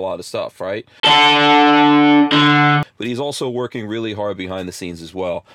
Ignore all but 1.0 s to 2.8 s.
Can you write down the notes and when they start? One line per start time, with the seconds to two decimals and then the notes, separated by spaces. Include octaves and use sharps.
1.05 D4 A4
2.32 D3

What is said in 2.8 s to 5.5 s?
But he's also working really hard behind the scenes as well.